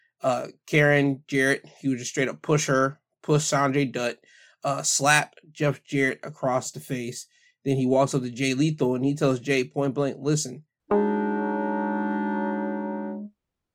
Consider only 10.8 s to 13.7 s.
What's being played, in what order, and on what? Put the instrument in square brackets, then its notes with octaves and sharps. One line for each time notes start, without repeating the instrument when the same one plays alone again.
[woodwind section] F#3 D4 D#4 [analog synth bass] G#3